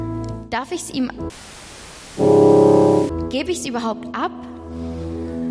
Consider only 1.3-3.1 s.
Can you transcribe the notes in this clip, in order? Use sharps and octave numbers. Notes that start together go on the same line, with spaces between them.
G#2 C#3 F3 G3